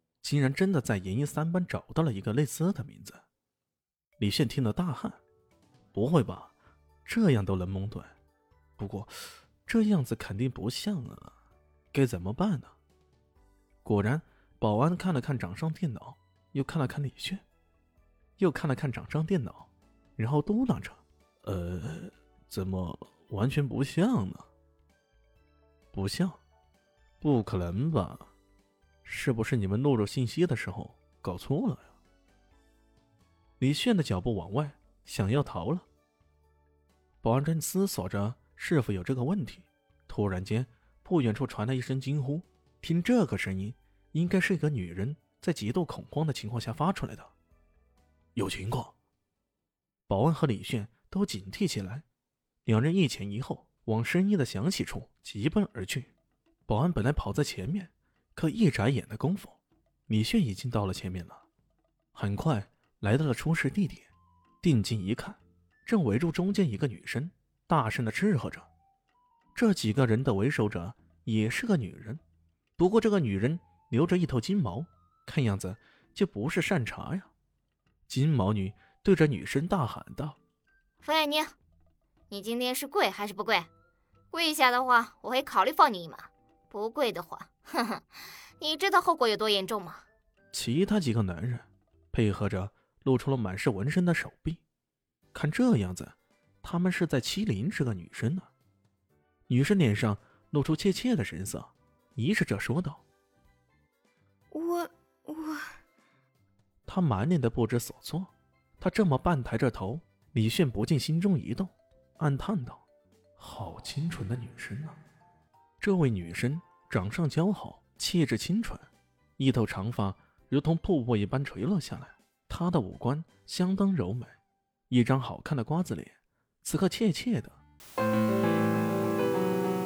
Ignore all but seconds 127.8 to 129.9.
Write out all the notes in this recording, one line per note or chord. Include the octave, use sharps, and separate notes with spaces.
A2 C5
A2
G3
E3
A2
A2
G3
E3
C3 B4
F#3
C3
F#3